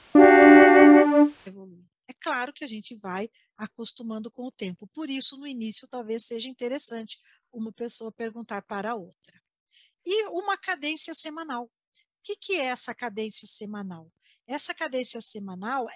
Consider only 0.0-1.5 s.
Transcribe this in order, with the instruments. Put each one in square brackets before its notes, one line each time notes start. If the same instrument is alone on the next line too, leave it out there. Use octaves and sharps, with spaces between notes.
[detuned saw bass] D4 [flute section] F#4 G4 F5